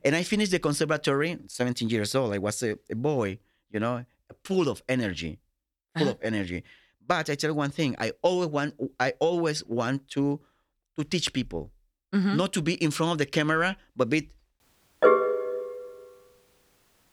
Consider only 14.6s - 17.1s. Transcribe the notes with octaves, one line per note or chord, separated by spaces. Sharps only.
G4 G#4 B4 D#5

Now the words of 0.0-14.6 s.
and i finished the conservatory 17 years old i was a, a boy you know full of energy full Uh-huh. of energy but i tell you one thing i always want i always want to to teach people Mm-hmm. not to be in front of the camera but be